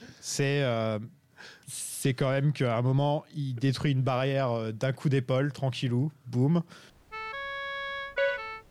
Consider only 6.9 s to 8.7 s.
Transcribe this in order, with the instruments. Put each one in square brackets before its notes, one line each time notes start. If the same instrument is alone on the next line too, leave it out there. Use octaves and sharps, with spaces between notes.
[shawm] A4
C#5
[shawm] B4 [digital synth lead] C#5
[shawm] A4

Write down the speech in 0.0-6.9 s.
c'est euh, c'est quand même qu'à un moment, il détruit une barrière d'un coup d'épaule, tranquillou, boum.